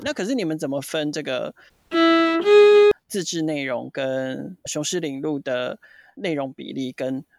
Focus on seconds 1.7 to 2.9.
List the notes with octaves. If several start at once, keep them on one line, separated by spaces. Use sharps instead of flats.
E4
G#4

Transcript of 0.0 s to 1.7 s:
那可是你们怎么分这个